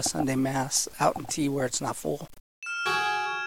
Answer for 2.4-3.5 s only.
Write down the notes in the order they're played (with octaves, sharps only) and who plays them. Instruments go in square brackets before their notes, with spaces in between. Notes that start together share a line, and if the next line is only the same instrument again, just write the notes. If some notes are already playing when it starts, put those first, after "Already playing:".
[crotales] F6 E7
[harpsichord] F#4 G#4 [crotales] G#6 D7 E7